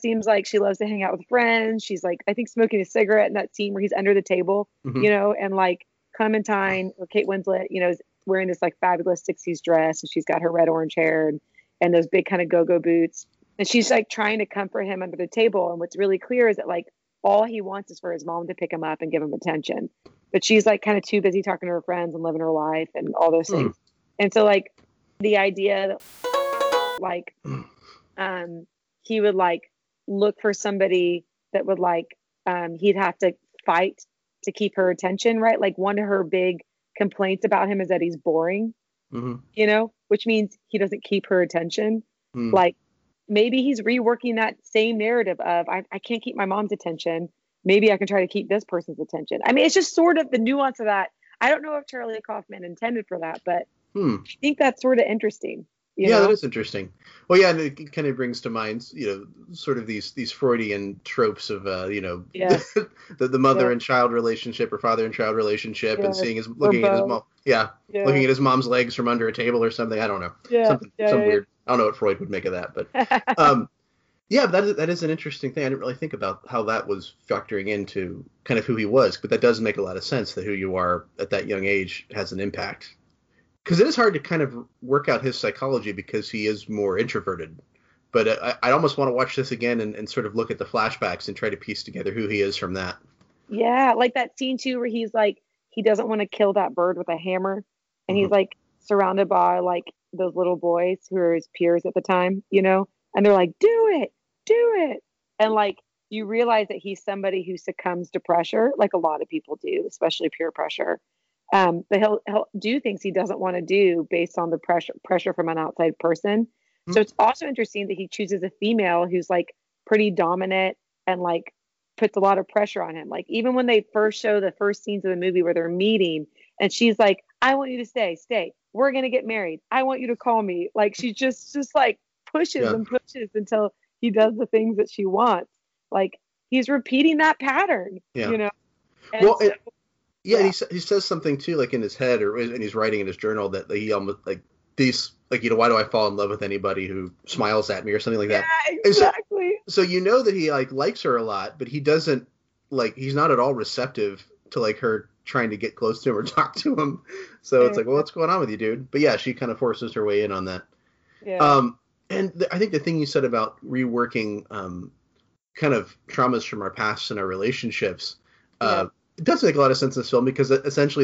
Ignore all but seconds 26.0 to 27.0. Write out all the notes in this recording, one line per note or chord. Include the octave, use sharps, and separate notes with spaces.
B4
F3 C#5
A#3
C#5
C#3 B4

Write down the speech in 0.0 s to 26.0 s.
seems like she loves to hang out with friends. She's like i think smoking a cigarette in that scene where he's under the table Mhm. you know and like clementine or kate winslet you know is wearing this like fabulous 60s dress and she's got her red orange hair and, and those big kind of go-go boots. And she's like trying to comfort him under the table. And what's really clear is that like all he wants is for his mom to pick him up and give him attention. But she's like kind of too busy talking to her friends and living her life and all those Hmm. things. And so like the idea that